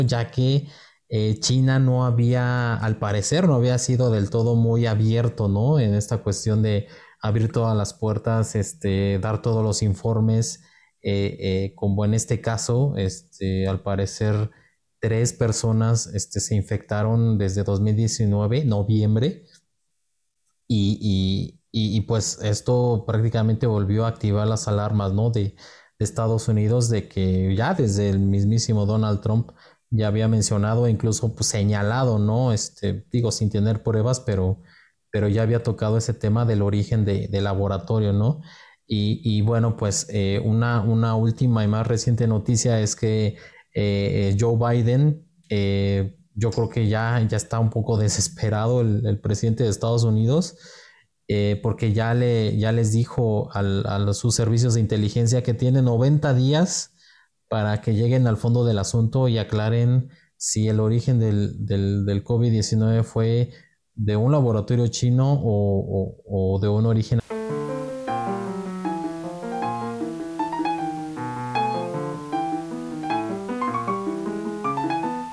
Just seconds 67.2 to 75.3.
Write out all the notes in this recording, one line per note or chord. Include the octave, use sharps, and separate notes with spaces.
A3
D3
C4
C4
A#2 G5
G3
F#3
F#3
E3 G#5
E3
F3
A#3
G5
A#2 G#5
A#3
E3
E3
E3 A5
A#5
E3
G#5
D#3 G5
D#3
B2
B2
A3 G#5
F3
D3
D3
E3 G5
E3
B3
D#3
G5
A2 G#5
G3
B3
C6
A#2
C#6
G3 C#6
E3
G#3
G#3
C#3 D6
A5
E3
G#5
B3 A5